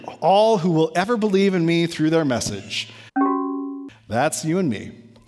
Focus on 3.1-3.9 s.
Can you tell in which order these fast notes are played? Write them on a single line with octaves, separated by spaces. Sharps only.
C#4 G4 F#4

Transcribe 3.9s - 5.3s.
That's you and me.